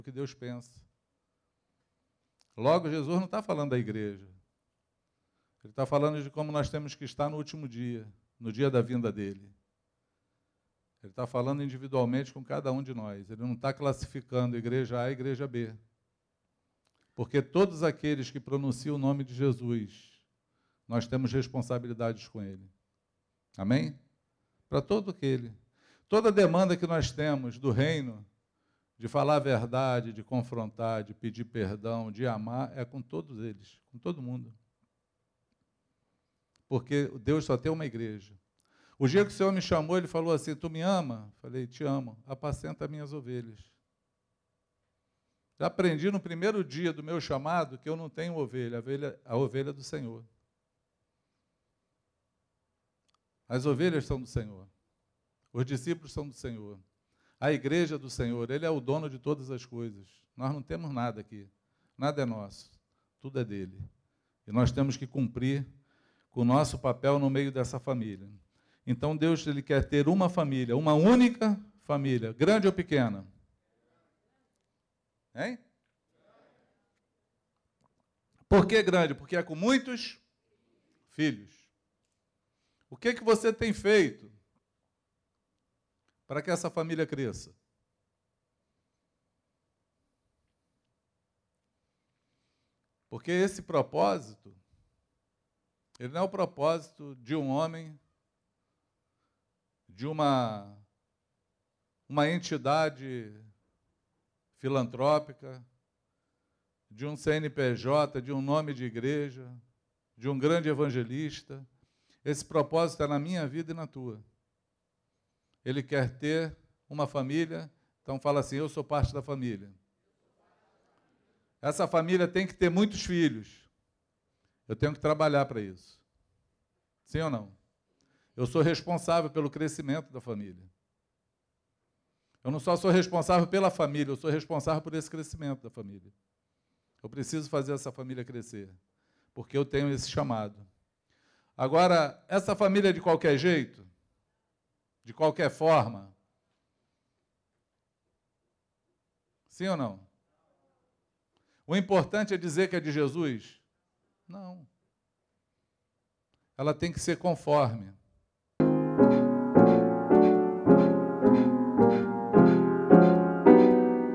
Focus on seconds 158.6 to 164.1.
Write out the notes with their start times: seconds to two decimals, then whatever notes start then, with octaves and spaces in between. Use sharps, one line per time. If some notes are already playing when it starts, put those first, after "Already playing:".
Already playing: D#3 G#3 C4 F4
158.98 B2 G#3 C#4
159.55 A#2 F3 A3 C#4 F#4
160.10 F#3 A3 D4 F#4
160.66 C3 F3 G#3 C#4
161.22 B2 G#3 C4
161.77 A#2 G3 A#3
162.33 C3 F3 G#3
162.90 F3 G#3 C#4 F#4
163.46 F#3 B3 D#4 G4